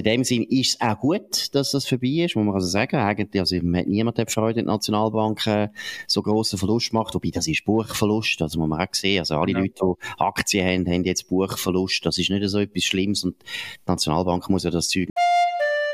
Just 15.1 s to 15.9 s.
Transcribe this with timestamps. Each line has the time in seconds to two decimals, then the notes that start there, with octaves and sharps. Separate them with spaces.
15.17 F5
15.59 D5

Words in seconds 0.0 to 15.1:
dem Sinn ist es auch gut, dass das vorbei ist, muss man also sagen. Eigentlich, also, niemand hat Freude, in die Nationalbank äh, so grossen Verlust macht, wobei das ist Buchverlust, also muss man auch sehen. Also alle ja. Leute, die Aktien haben, haben jetzt Buchverlust. Das ist nicht so etwas Schlimmes und die Nationalbank muss ja das Zeug